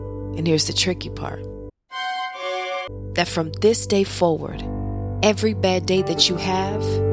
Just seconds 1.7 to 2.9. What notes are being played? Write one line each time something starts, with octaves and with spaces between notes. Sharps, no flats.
F#5 C6 G6
F#4 C#5 C6 D6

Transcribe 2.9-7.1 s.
that from this day forward, every bad day that you have